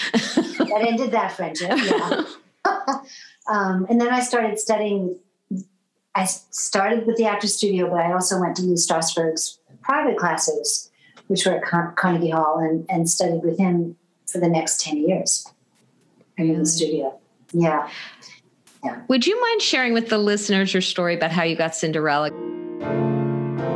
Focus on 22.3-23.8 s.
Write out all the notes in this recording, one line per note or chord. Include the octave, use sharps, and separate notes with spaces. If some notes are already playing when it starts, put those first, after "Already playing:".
Already playing: F3 A#3 D#4
C#3 F3 A3 D4
E3 A3 C4 F4 A#4